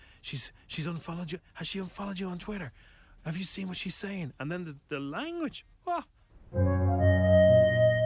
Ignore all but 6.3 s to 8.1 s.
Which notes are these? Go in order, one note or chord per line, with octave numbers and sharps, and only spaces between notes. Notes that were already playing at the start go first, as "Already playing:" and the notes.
F#2 C5
C#5
F5
F#2 D#5
D#5
A#2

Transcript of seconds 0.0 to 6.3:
she's she's unfollowed you. Has she unfollowed you on Twitter? Have you seen what she's saying? And then the, the language, oh,